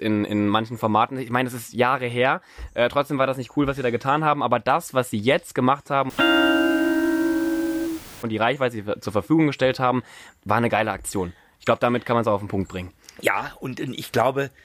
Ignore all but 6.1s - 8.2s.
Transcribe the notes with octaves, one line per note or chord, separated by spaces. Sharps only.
C#4 D#4 E4 F5